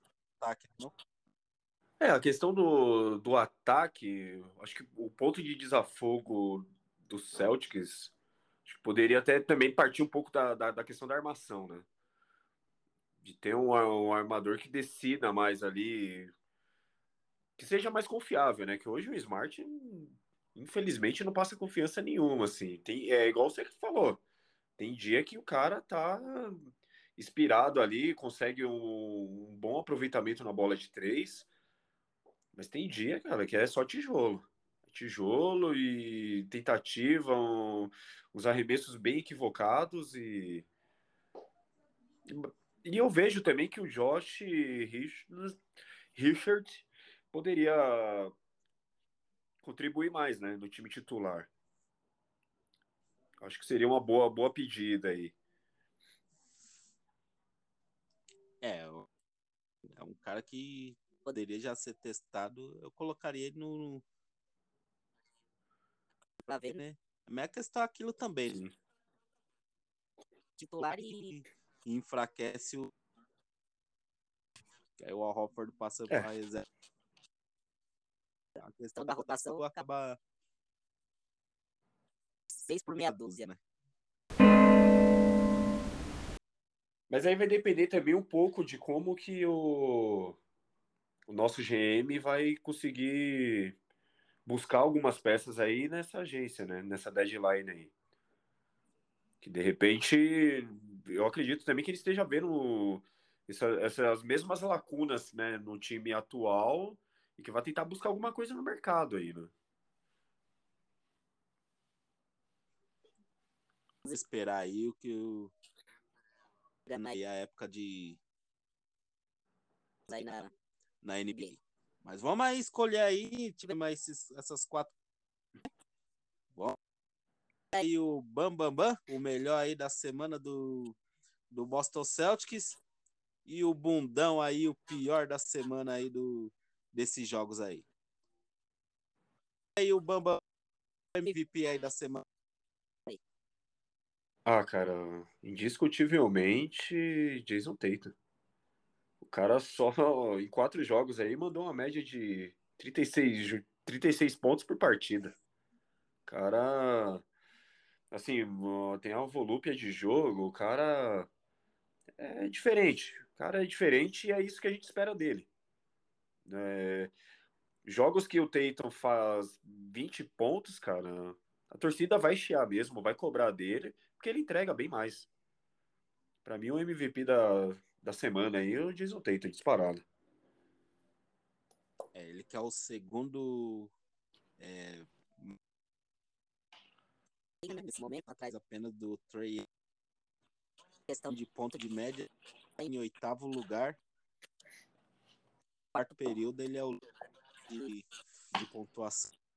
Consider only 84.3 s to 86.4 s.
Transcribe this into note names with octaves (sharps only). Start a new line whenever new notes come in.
G#3 A3 C4 D4 B4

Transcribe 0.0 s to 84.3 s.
ataque, não? É, a questão do, do ataque, acho que o ponto de desafogo do Celtics Acho que poderia até também partir um pouco da, da, da questão da armação, né? De ter um, um, armador que decida mais ali, que seja mais confiável, né? Que hoje o Smart, infelizmente, não passa confiança nenhuma, assim. Tem, é igual você falou, tem dia que o cara tá inspirado ali, consegue um, um bom aproveitamento na bola de três, mas tem dia, cara, que é só tijolo tijolo e tentativa, um, uns arremessos bem equivocados e e eu vejo também que o Josh Richard poderia contribuir mais, né, no time titular. Acho que seria uma boa boa pedida aí. É, é um cara que poderia já ser testado. Eu colocaria ele no, para ver, né? A minha questão é aquilo também. Titular e... e enfraquece o. Aí o Al Hofford passa é. para reserva. A questão da rotação acaba. Seis por meia dúzia, né?